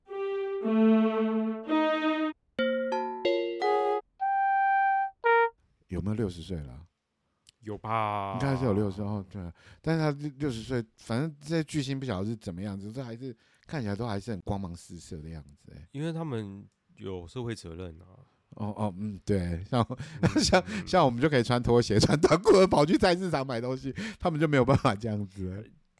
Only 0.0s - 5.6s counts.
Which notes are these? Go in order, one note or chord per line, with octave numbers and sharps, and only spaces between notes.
G4
A3
D#4
A#3 C5
F#4 A5
F4 A#4 C#5
G#4 F#5
G5
A#4